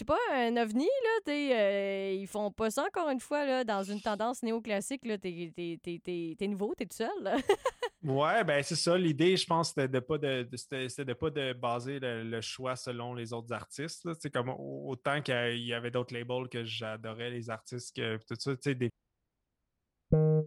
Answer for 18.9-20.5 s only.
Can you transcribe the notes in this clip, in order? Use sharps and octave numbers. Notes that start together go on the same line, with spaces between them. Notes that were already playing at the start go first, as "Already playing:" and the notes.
D#3